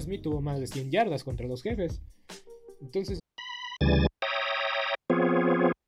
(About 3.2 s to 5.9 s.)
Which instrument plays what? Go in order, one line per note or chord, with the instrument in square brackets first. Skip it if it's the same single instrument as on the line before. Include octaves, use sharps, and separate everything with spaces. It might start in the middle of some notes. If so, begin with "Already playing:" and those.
[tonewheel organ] B5
D2 C#3 E3 G3 G#5 A6
C#5 E5 G5 A#5 D#6
F3 B3 C4 F4 G#4 C#5